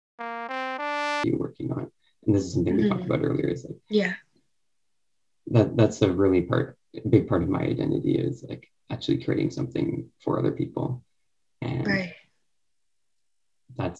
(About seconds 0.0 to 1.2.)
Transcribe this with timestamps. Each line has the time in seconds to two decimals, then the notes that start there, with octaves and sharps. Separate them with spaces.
0.19 A#3
0.49 C4
0.79 D4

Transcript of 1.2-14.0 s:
you working on? And this is something we talked mm-hmm. about earlier. Is like, yeah, that that's a really part big part of my identity is like actually creating something for other people and right. that's